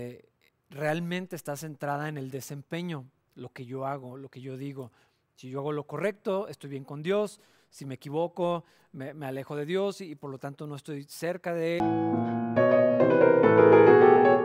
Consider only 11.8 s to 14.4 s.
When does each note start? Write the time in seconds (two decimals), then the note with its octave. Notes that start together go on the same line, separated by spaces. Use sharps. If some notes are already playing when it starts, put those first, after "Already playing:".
Already playing: A2 E3 F#5 G#5
12.13 A#2
12.56 B2 C#5 D#5
12.71 C#5 D#5
13.00 C3 E3 C5
13.10 B4
13.21 A#4 C5
13.43 A2 E3 A4 B4
13.57 G#4 A#4
13.72 G#4 A#4
13.86 B2 F#4 G#4
14.01 G4 A4
14.16 G4 A4
14.25 C#5